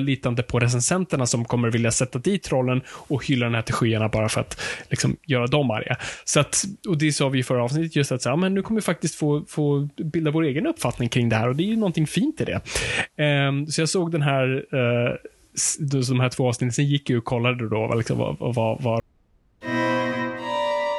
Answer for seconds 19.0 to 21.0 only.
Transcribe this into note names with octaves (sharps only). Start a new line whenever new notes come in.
B2 E4 C5 D#5 A#6
D5 A#5 B5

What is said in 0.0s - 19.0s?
litar inte på recensenterna som kommer vilja sätta dit trollen och hylla den här till skyarna bara för att liksom, göra dem arga. Så att, och det sa vi i förra avsnittet, just att så här, men nu kommer vi faktiskt få, få bilda vår egen uppfattning kring det här och det är ju någonting fint i det. Ehm, så jag såg den här eh, de här två avsnitten, sen gick jag och kollade då vad, liksom, vad, vad, vad